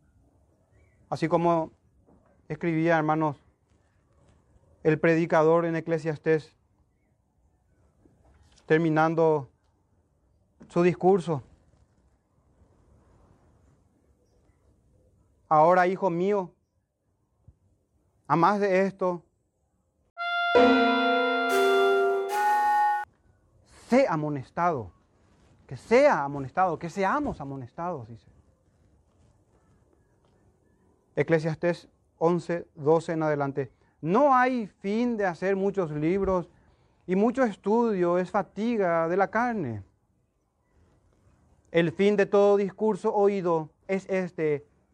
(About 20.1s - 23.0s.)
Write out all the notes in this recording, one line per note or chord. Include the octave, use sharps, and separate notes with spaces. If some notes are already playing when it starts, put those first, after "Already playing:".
F5
A#3 C4 B4
G4
F#4 G#5